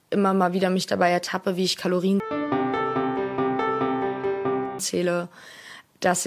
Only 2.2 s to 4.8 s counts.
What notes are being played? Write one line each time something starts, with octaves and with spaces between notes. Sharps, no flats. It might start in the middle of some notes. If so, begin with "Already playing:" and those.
Already playing: A4
D4
C3
A4
C3
G3
C3
A4
C3
G3
G3
C3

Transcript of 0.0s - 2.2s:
immer mal wieder mich dabei ertappe, wie ich Kalorien